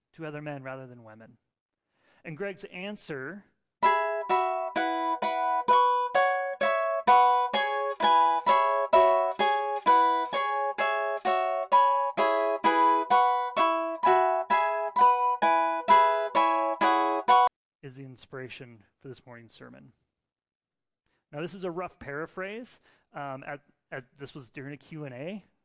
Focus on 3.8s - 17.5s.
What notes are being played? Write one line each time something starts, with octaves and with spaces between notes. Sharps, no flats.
G#4 E5 B5
F#4 E5 B5
E4 B4 F#5
E4 B4 F#5 B5
B4 E5 C#6
C#5 F#5 C#6
C#5 E5 C#6
B4 F#5 C#6
G#4 C#5 G#5 C#6
E4 B4 G#5
G#4 C#5 E5 B5
F#4 C#5 E5 B5
G#4 C#5 G#5
E4 B4 F#5
G#4 C#5 G#5
G#4 C#5 E5
F#4 C#5 E5
C#5 G#5 B5
E4 G#4 C#5 E5
E4 G#4 B4 G#5
B4 F#5 C#6
E4 G#4 E5 C#6
F#4 E5 G#5 B5
G#4 E5 G#5 B5
B4 F#5 B5
E4 B4 G#5
G#4 B4 E5 B5
E4 C#5 E5 G#5
E4 G#4 C#5 F#5
B4 F#5 C#6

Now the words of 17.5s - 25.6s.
is the inspiration for this morning's sermon. Now, this is a rough paraphrase. Um, at, at, this was during a Q&A.